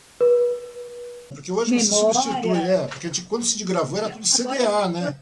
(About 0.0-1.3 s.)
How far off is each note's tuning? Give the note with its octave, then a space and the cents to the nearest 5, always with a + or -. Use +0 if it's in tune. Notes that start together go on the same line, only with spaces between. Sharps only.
B4 -30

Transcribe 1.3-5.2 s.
Porque hoje memória. você substitui, é, porque quando se gravou era tudo CDA, né?